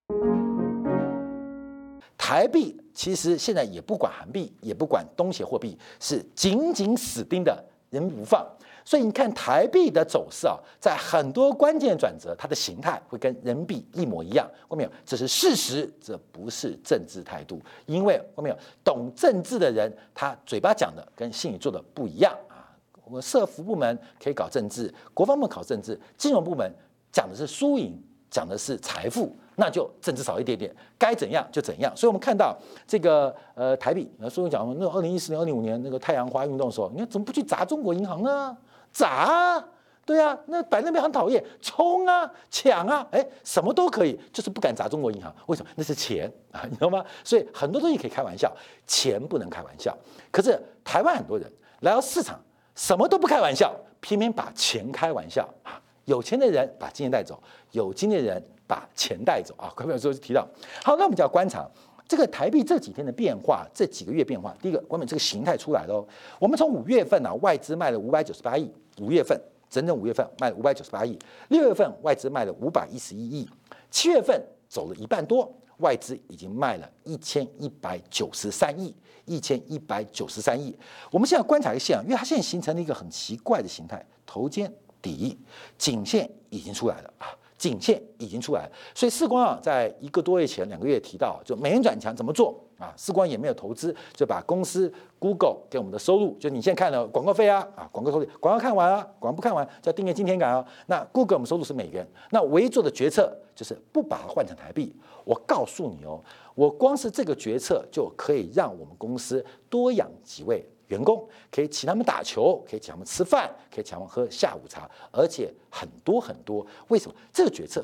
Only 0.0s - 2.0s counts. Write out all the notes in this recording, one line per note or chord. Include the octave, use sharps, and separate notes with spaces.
G#3
F#2 C#3 G#3 A#3
F#2 C#3 F3 G#3 D#4
C#3 F#3 A#3 C#4 D#4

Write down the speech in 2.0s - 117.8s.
台币其实现在也不管韩币，也不管东协货币，是紧紧死盯的人民币不放。所以你看台币的走势啊，在很多关键转折，它的形态会跟人民币一模一样。看没有？这是事实，这不是政治态度。因为看没有？懂政治的人，他嘴巴讲的跟心里做的不一样啊。我们社服部门可以搞政治，国防部考政治，金融部门讲的是输赢，讲的是财富，那就政治少一点点，该怎样就怎样。所以我们看到这个呃台币，那所以讲那二零一四年、二零五年那个太阳花运动的时候，你看怎么不去砸中国银行呢？砸，对啊，那摆那边很讨厌，冲啊，抢啊，哎，什么都可以，就是不敢砸中国银行。为什么？那是钱啊，你知道吗？所以很多东西可以开玩笑，钱不能开玩笑。可是台湾很多人来到市场，什么都不开玩笑，偏偏把钱开玩笑啊。有钱的人把金钱带走，有金的人把钱带走啊。刚才有时候就提到，好，那我们就要观察。这个台币这几天的变化，这几个月变化，第一个，我们这个形态出来了。我们从五月份呢，外资卖了五百九十八亿，五月份整整五月份卖了五百九十八亿，六月份外资卖了五百一十一亿，七月份走了一半多，外资已经卖了一千一百九十三亿，一千一百九十三亿。我们现在观察一个现象，因为它现在形成了一个很奇怪的形态，头肩底颈线已经出来了啊。颈线已经出来了，所以世光啊，在一个多月前、两个月提到，就美元转强怎么做啊？世光也没有投资，就把公司 Google 给我们的收入，就你现在看了广告费啊啊，广告收入，广告看完啊，广告不看完叫订阅今天感啊。那 Google 我们收入是美元，那唯一做的决策就是不把它换成台币。我告诉你哦，我光是这个决策就可以让我们公司多养几位。员工可以请他们打球，可以请他们吃饭，可以请他们喝下午茶，而且很多很多。为什么这个决策？